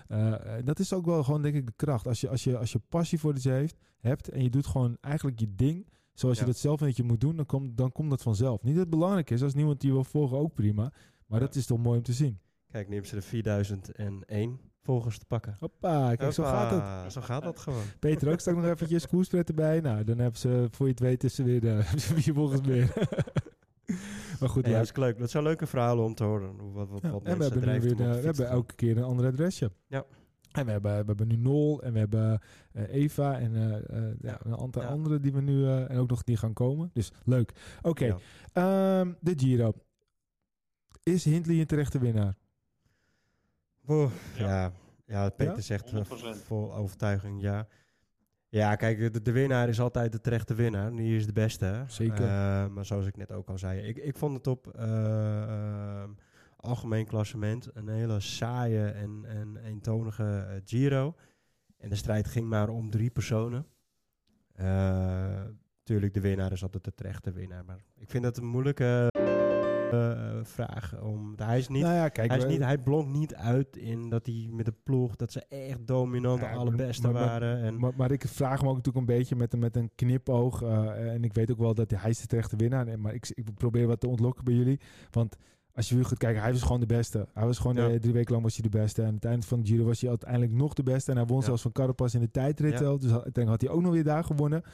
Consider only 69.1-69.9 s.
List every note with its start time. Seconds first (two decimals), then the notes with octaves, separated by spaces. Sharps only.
69.15 A#2 G3 D4 D5
69.27 C5
69.39 D5
69.50 C5
69.63 D5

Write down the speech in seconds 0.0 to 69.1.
Uh, dat is ook wel gewoon, denk ik, de kracht. Als je, als je, als je passie voor iets heeft, hebt en je doet gewoon eigenlijk je ding... zoals ja. je dat zelf een beetje moet doen, dan komt, dan komt dat vanzelf. Niet dat het belangrijk is, als niemand die wil volgen ook prima. Maar ja. dat is toch mooi om te zien. Kijk, nu hebben ze de 4001 volgers te pakken. Hoppa, kijk, Hoppa, zo gaat het. Zo gaat dat gewoon. Peter ook straks nog eventjes koerspret erbij. Nou, dan hebben ze, voor je het weet, is ze weer de, vier volgers meer. maar goed, ja, dat is leuk. Dat zijn leuke verhalen om te horen. Wat, wat, ja, wat en we hebben nu weer, de, we hebben elke keer een ander adresje. Ja. En we hebben, we hebben nu Nol en we hebben uh, Eva en uh, uh, ja, een aantal ja. andere die we nu en ook nog die gaan komen. Dus leuk. Oké, okay. ja. um, de Giro. Is Hindley een terechte winnaar? Oh, ja. ja, Peter zegt 100%. vol overtuiging ja. Ja, kijk, de, de, winnaar is altijd de terechte winnaar. Die is de beste. Hè? Zeker. Uh, maar zoals ik net ook al zei, ik, ik vond het op uh, algemeen klassement een hele saaie en, en eentonige uh, Giro. En de strijd ging maar om drie personen. Tuurlijk, de winnaar is altijd de terechte winnaar. Maar ik vind dat een moeilijke